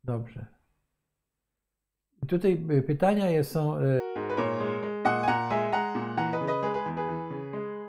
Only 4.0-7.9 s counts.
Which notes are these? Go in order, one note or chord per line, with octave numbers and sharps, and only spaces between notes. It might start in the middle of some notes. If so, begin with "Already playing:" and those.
Already playing: F#4 A#4
G#2
B4
A#2 A#4 C#5
G#3
G#3
A#2 D#5 F#5
G#5
A#2 F#5 A#5
G#3 E5 G#5
G#3 F#5 A#5
A#2
E3 F#5 A#5
B4 D#5
C#3
B4 D#5
G#3 G#4 B4
G#4 B4
E2
G#4 B4
E3
C#3
G#3